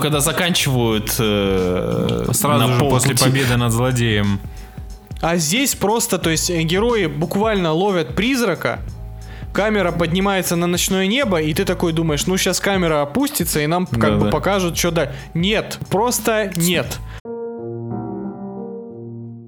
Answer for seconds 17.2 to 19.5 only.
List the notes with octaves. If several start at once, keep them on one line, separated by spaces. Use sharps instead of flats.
A#3
A#2
C2
G3
A#3
A#2